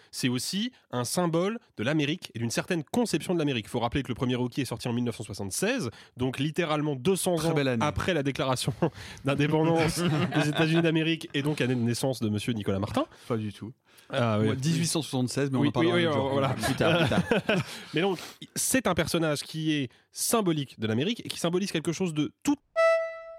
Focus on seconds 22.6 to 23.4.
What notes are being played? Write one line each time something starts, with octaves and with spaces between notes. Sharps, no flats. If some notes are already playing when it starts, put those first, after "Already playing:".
E5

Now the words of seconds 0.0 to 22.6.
C'est aussi un symbole de l'Amérique et d'une certaine conception de l'Amérique. Il faut rappeler que le premier Rocky est sorti en 1976, donc littéralement 200 ans après la déclaration d'indépendance des États-Unis d'Amérique et donc année de naissance de monsieur Nicolas Martin. Pas du tout. Ah, oui. 1876, mais on Oui, en parlera oui, un oui, jour. voilà. plus tard. plus tard. Mais donc, c'est un personnage qui est symbolique de l'Amérique et qui symbolise quelque chose de tout